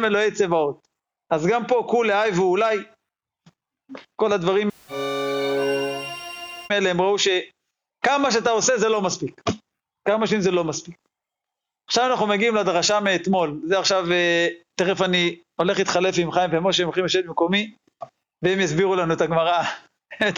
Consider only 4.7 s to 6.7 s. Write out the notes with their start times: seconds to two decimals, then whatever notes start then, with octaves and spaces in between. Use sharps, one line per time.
4.90 C#3 D5 F#5
5.58 F4 F7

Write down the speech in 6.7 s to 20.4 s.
האלה הם ראו שכמה שאתה עושה זה לא מספיק. כמה שנים זה לא מספיק. עכשיו אנחנו מגיעים לדרשה מאתמול, זה עכשיו, אה, תכף אני הולך להתחלף עם חיים ומשה, הם הולכים לשבת במקומי, והם יסבירו לנו את הגמרא, את